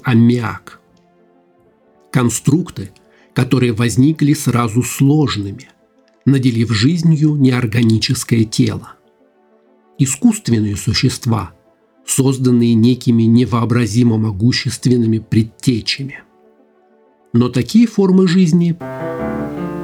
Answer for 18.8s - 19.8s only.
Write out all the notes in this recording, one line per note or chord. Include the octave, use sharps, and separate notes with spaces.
C3
E3
D2
D3
F3